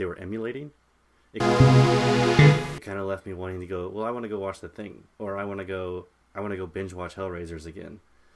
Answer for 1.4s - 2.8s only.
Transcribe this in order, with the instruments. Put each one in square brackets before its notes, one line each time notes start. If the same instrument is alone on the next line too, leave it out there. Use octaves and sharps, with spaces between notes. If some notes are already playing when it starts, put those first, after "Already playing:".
Already playing: [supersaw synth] B2 G#3 B3 F4 G#4
[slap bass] C3
D3